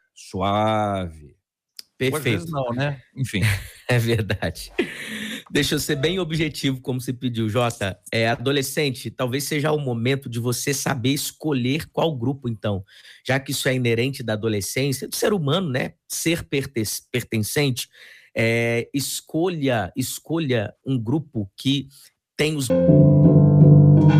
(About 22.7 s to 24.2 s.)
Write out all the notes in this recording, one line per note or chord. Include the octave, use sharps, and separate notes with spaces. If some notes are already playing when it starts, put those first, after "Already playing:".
Already playing: F2 C5
G1
G1
G1
D#3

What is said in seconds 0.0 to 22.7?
suave. Perfeito. não, né? Enfim. é verdade. Deixa eu ser bem objetivo, como você pediu, Jota. É, adolescente, talvez seja o momento de você saber escolher qual grupo, então. Já que isso é inerente da adolescência, do ser humano, né? Ser pertencente. É, escolha, escolha um grupo que tem os